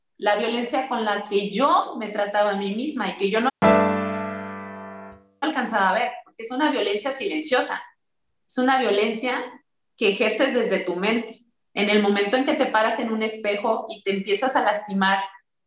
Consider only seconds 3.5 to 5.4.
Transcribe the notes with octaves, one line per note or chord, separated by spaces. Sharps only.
G2 A3 D4 E5 A5